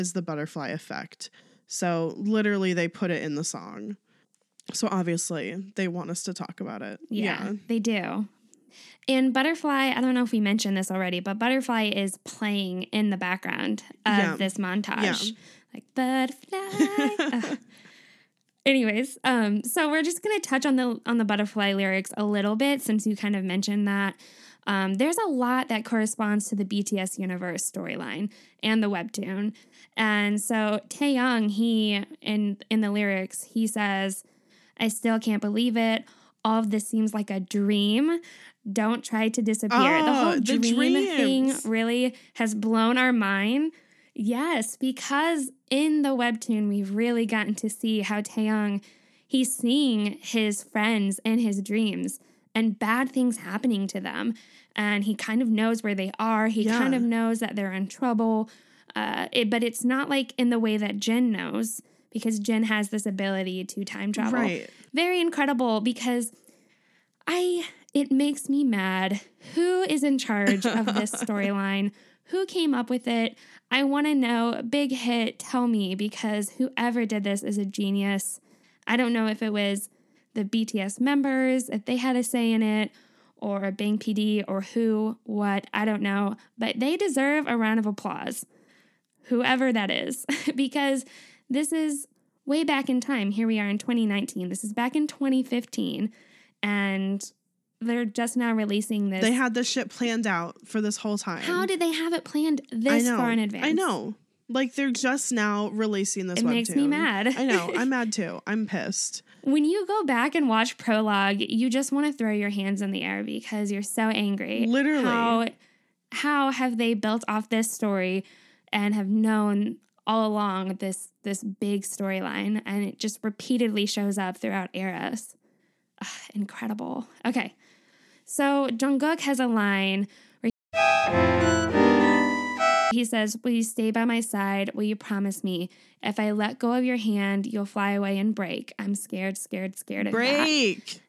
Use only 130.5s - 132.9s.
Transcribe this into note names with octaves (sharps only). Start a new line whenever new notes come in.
E5 G5 G#5 D#6
F2 A2 F3 A3 C4 E4
E4 F#6
G#3 B3 D4 D#4 G4 A#4
B5
E5 F#5 G5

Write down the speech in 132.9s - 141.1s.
he says, Will you stay by my side? Will you promise me? If I let go of your hand, you'll fly away and break. I'm scared, scared, scared of that. Break.